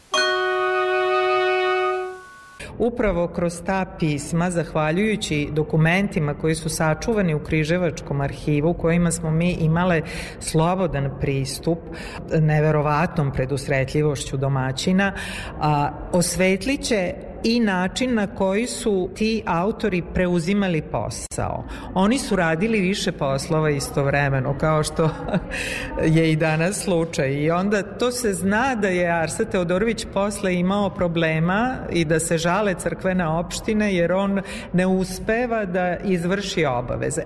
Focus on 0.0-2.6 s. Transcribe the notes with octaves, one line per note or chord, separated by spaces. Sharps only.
F#4 D#5 C#6 F#6